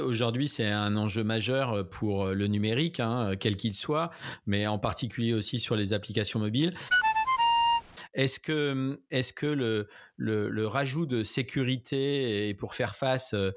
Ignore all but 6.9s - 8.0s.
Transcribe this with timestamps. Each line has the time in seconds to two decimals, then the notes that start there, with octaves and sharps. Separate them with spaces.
6.91 F#6
7.03 A5
7.15 A5
7.26 C6
7.38 A#5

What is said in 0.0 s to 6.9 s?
Aujourd'hui, c'est un enjeu majeur pour le numérique, hein, quel qu'il soit, mais en particulier aussi sur les applications mobiles.